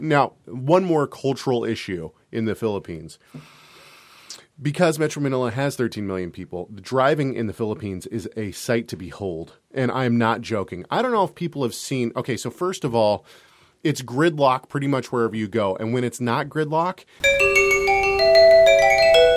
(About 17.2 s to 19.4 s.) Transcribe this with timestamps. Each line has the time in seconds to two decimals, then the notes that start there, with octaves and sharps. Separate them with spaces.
17.24 C#5 D7
17.40 G4 E7
17.56 G4 C#7
17.71 G4 C#7
17.87 G5
18.03 G4
18.19 E5
18.35 E5
18.51 E5
18.66 C#5 D7
18.79 G5 B6
18.90 C#7
18.98 E5 E7
19.14 B4 E7